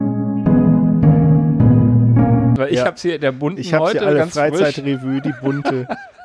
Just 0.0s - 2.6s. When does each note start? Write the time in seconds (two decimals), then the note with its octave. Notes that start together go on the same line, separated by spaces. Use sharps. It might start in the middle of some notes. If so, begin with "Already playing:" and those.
Already playing: A#2 G#3 C#4
0.46 E3 G#3 B3
1.02 D#3 A#3 C#4
1.60 A#2 G#3 B3
2.16 B2 A#3 C#4